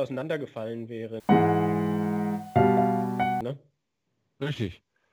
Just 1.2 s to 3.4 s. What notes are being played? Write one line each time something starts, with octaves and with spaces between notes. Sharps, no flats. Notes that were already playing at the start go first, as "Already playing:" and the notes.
G#2 E3 G#3 F#5
B2 G3 F5
F5
F#5